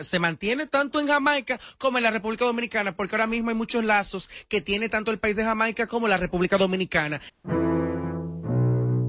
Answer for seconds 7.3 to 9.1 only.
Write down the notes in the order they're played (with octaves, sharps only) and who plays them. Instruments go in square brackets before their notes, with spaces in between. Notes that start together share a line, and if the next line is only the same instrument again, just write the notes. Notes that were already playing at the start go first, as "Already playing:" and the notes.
[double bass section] F2 E3
B1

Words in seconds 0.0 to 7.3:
Se mantiene tanto en Jamaica como en la República Dominicana, porque ahora mismo hay muchos lazos que tiene tanto el país de Jamaica como la República Dominicana.